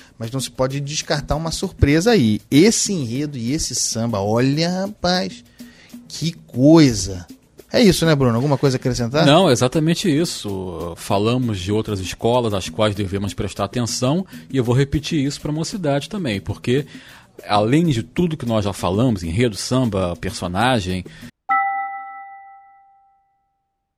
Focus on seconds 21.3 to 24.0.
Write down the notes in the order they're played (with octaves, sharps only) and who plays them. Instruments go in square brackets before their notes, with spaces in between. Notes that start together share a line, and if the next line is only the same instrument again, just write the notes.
[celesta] G5 E6 B6